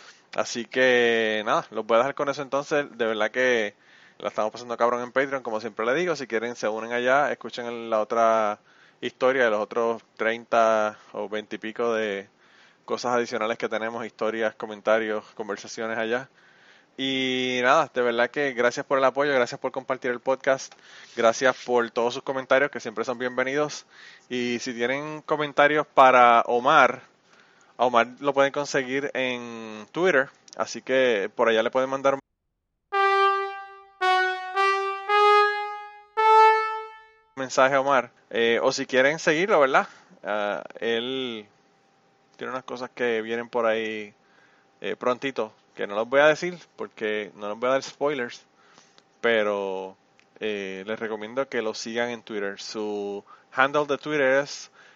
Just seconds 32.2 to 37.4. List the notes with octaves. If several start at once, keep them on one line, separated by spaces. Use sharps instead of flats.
G4
F#4
G4
G#4
A4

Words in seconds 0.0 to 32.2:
Así que nada, los voy a dejar con eso entonces. De verdad que la estamos pasando cabrón en Patreon, como siempre le digo. Si quieren, se unen allá, escuchen la otra historia de los otros 30 o 20 y pico de cosas adicionales que tenemos, historias, comentarios, conversaciones allá. Y nada, de verdad que gracias por el apoyo, gracias por compartir el podcast, gracias por todos sus comentarios que siempre son bienvenidos. Y si tienen comentarios para Omar, a Omar lo pueden conseguir en Twitter, así que por allá le pueden mandar un